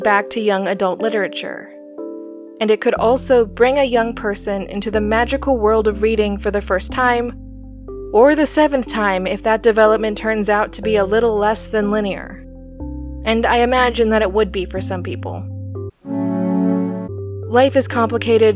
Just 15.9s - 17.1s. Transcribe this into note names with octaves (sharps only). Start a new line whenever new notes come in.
A2 F#3 A3 C#4